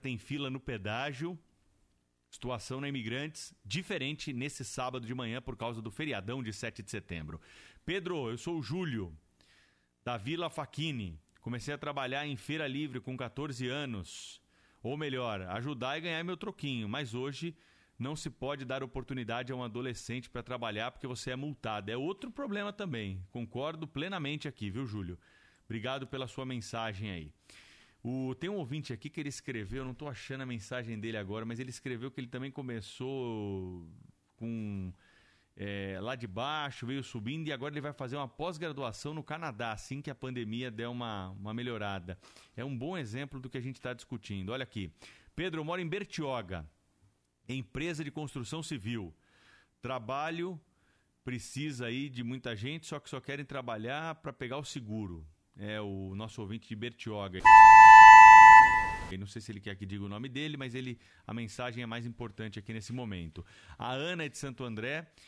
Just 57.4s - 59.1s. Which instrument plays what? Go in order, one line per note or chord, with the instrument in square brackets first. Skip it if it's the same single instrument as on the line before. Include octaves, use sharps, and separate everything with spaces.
[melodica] A5 B5